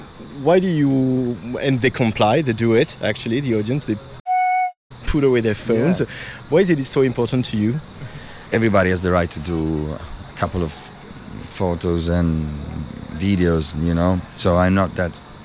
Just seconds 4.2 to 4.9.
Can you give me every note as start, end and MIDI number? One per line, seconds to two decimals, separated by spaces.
4.27 4.65 78